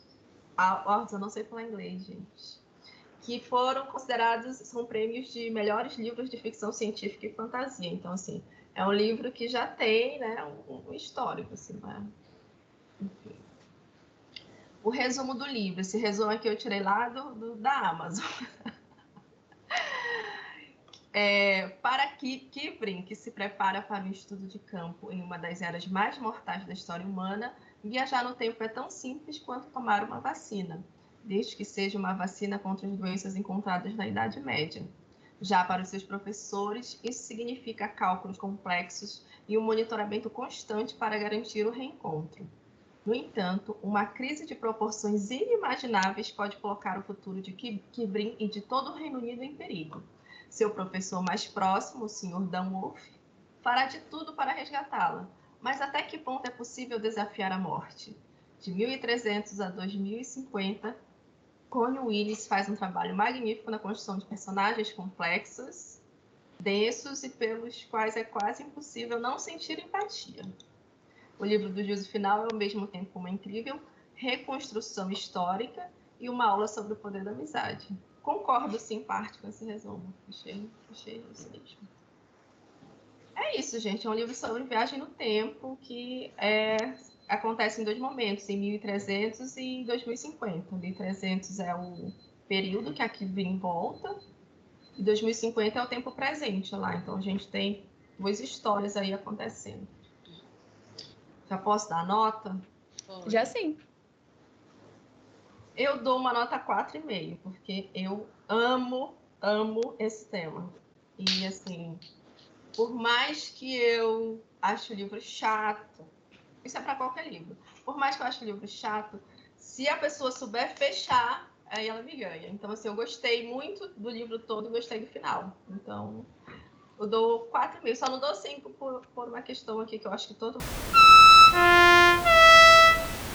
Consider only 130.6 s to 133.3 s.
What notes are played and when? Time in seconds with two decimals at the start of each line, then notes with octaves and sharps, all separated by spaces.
130.96 E6
131.55 F4
132.27 E5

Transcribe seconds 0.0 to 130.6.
Awards, eu não sei falar inglês, gente. Que foram considerados, são prêmios de melhores livros de ficção científica e fantasia. Então, assim, é um livro que já tem né, um, um histórico, assim, né? Enfim. O resumo do livro, esse resumo aqui eu tirei lá do, do da Amazon. É, para Kipling, que se prepara para um estudo de campo em uma das eras mais mortais da história humana, viajar no tempo é tão simples quanto tomar uma vacina, desde que seja uma vacina contra as doenças encontradas na Idade Média. Já para os seus professores, isso significa cálculos complexos e um monitoramento constante para garantir o reencontro. No entanto, uma crise de proporções inimagináveis pode colocar o futuro de Kibrin e de todo o Reino Unido em perigo. Seu professor mais próximo, o Sr. Dunwolf, fará de tudo para resgatá-la. Mas até que ponto é possível desafiar a morte? De 1300 a 2050, Connie Willis faz um trabalho magnífico na construção de personagens complexos, densos e pelos quais é quase impossível não sentir empatia. O livro do juízo final é ao mesmo tempo uma incrível reconstrução histórica e uma aula sobre o poder da amizade concordo, sim, parte com esse resumo. Achei, achei isso mesmo. É isso, gente. É um livro sobre viagem no tempo que é, acontece em dois momentos, em 1300 e em 2050. 1300 é o período que aqui vem em volta e 2050 é o tempo presente lá. Então a gente tem duas histórias aí acontecendo. Já posso dar nota? Já sim. Eu dou uma nota 4,5, porque eu amo, amo esse tema. E assim, por mais que eu ache o livro chato, isso é para qualquer livro. Por mais que eu ache o livro chato, se a pessoa souber fechar, aí ela me ganha. Então, assim, eu gostei muito do livro todo gostei do final. Então, eu dou 4,5. Só não dou 5 por, por uma questão aqui que eu acho que todo